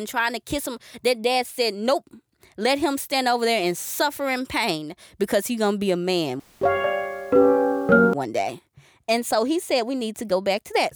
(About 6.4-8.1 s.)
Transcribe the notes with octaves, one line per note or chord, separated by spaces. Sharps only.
G4 C#5 F5
D5
C#4 G4 B4
F#3 A#3 A#4 C#5 F6